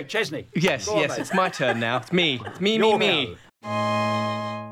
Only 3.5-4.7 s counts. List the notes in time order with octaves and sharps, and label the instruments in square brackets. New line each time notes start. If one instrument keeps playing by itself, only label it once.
[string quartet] A2 D#5 G#5 C6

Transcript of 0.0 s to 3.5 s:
Chesney. yes on, yes mate. it's my turn now it's me it's me me me